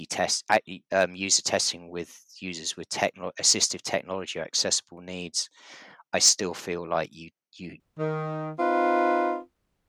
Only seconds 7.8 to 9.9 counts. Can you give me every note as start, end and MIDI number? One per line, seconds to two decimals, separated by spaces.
7.98 8.49 51
8.59 9.38 60
8.59 9.38 63
8.59 9.38 65
8.59 9.38 71